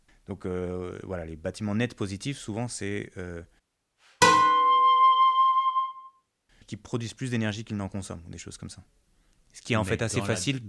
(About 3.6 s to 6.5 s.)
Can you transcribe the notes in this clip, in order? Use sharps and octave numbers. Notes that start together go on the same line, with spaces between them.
B4 C6